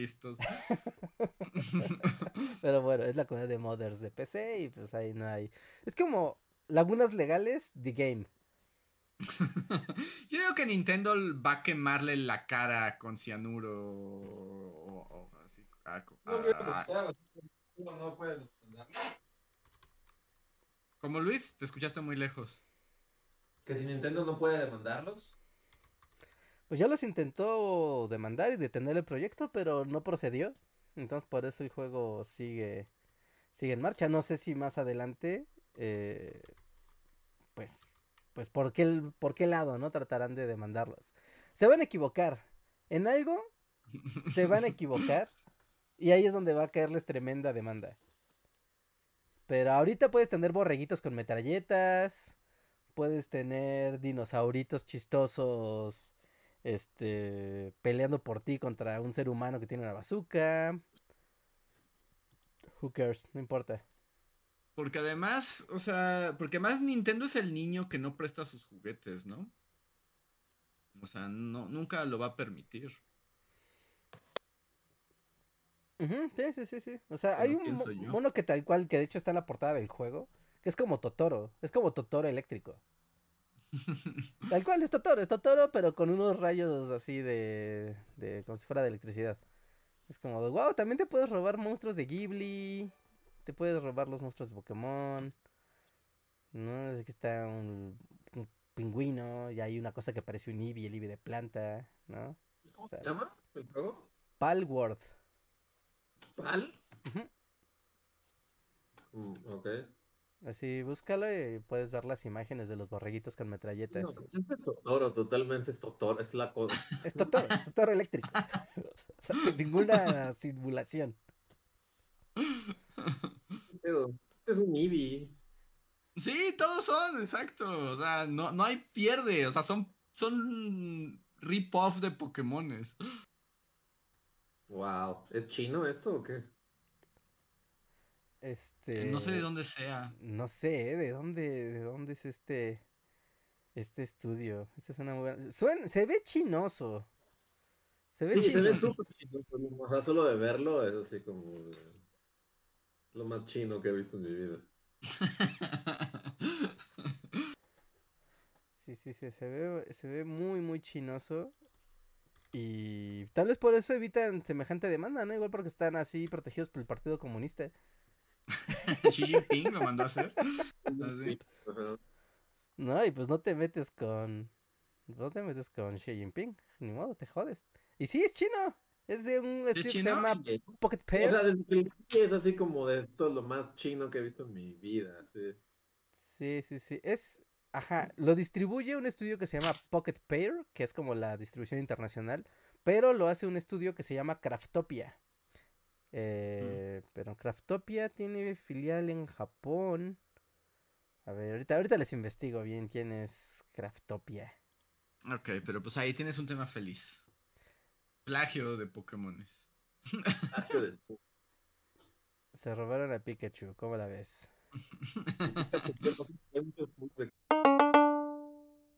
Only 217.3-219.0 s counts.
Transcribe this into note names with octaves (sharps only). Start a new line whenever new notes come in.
D#4
C#4
D4
D4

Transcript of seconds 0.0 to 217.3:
listos. Pero bueno, es la comunidad de modders de PC y pues ahí no hay. Es como lagunas legales, The Game. Yo digo que Nintendo va a quemarle la cara con cianuro o, o así. a- a- a- No, no puedes como Luis, te escuchaste muy lejos. Que si Nintendo no puede demandarlos. Pues ya los intentó demandar y detener el proyecto, pero no procedió. Entonces por eso el juego sigue, sigue en marcha. No sé si más adelante, eh, pues, pues por qué, por qué lado, ¿no? Tratarán de demandarlos. Se van a equivocar. En algo se van a equivocar y ahí es donde va a caerles tremenda demanda. Pero ahorita puedes tener borreguitos con metralletas, puedes tener dinosauritos chistosos, este, peleando por ti contra un ser humano que tiene una bazooka. Who cares, no importa. Porque además, o sea, porque además Nintendo es el niño que no presta sus juguetes, ¿no? O sea, no, nunca lo va a permitir. Ujú, sí, sí, sí, sí. O sea, hay un mono que tal cual, que de hecho está en la portada del juego, Que es como Totoro. Es como Totoro eléctrico. Tal cual, es Totoro, es Totoro, pero con unos rayos así de, de. como si fuera de electricidad. Es como, wow, también te puedes robar monstruos de Ghibli. Te puedes robar los monstruos de Pokémon. ¿No? Aquí está un, un pingüino. Y hay una cosa que parece un Eevee, el Eevee de planta. ¿No? ¿Cómo O sea, se llama el juego? Palworld. ¿Pal? Ujú. Mm, ok. Así, búscalo y puedes ver las imágenes de los borreguitos con metralletas. No, pues es Totoro, totalmente es Totoro, es la cosa. Es Totoro, es Totoro eléctrico. O sea, sin ninguna simulación. Pero este es un Eevee. Sí, todos son, exacto. O sea, no, no hay pierde. O sea, son, son rip-off de Pokémones. Wow. ¿Es chino esto o qué? Este. No sé de dónde sea. No sé, ¿eh? ¿de dónde, de dónde es este, este estudio? Esta es una buena- Suena- se ve chinoso. Se ve Sí, se ve chinoso. súper chino. pero, O sea, solo de verlo es así como. Lo más chino que he visto en mi vida. Sí, sí, sí, se ve, se ve muy, muy chinoso. Y tal vez por eso evitan semejante demanda, ¿no? Igual porque están así protegidos por el Partido Comunista. Xi Jinping lo mandó a hacer. Así. No, y pues no te metes con. No te metes con Xi Jinping. Ni modo, te jodes. Y sí, es chino. Es de un estudio que se llama Pocket O Pair. sea, desde lo vi es así como de esto es lo más chino que he visto en mi vida. Sí. Sí, sí, sí. Es. Ajá. Lo distribuye un estudio que se llama Pocket Pair, que es como la distribución internacional. Pero lo hace un estudio que se llama Craftopia. Eh, Pero Craftopia tiene filial en Japón. A ver, ahorita, ahorita les investigo bien quién es Craftopia. Ok, pero pues ahí tienes un tema feliz. Plagio de Pokémones. Plagio de- Se robaron a Pikachu, ¿cómo la ves? Hay muchos puntos de